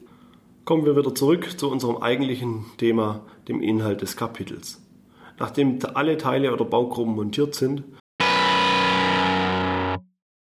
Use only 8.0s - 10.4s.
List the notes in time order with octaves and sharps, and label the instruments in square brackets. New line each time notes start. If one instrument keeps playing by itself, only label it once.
[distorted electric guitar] F#2 B4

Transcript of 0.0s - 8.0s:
Kommen wir wieder zurück zu unserem eigentlichen Thema, dem Inhalt des Kapitels. Nachdem alle Teile oder Baugruppen montiert sind,